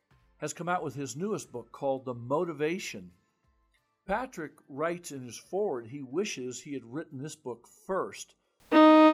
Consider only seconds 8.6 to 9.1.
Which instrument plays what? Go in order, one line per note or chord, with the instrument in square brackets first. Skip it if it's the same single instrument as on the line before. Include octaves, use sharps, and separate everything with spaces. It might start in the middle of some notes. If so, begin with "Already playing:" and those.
[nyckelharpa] D#4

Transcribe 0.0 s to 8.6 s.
has come out with his newest book called The Motivation. Patrick writes in his foreword he wishes he had written this book first